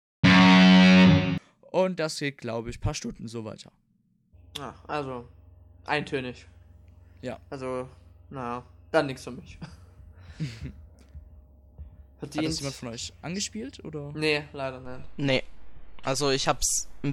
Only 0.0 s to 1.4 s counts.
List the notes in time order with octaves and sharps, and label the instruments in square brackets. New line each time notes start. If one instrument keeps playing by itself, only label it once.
[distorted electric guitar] F#2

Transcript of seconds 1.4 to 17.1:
Und das geht, glaube ich, ein paar Stunden so weiter. Ja, also, eintönig. Ja. Also, naja, dann nichts für mich. Hat das jemand von euch angespielt, oder? Nee, leider nicht. Nee. Also ich hab's